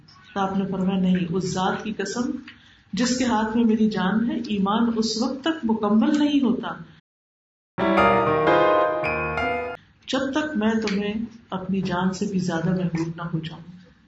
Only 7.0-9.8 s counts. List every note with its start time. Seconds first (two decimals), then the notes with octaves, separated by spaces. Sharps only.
7.78 F#3 G3 E4
7.97 B1 A#4 D5 F5 D#6 D7
8.27 D#3
8.47 D#4 F4 G#4 B4 C5
9.03 D#2 D7 D#7
9.37 B3 F5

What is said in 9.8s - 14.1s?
جب تک میں تمہیں اپنی جان سے بھی زیادہ محبوب نہ ہو جاؤں۔